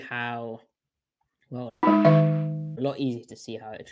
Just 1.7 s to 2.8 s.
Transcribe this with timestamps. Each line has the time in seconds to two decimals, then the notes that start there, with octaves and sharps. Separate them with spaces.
1.83 G#3 D#4
2.05 D#3 E5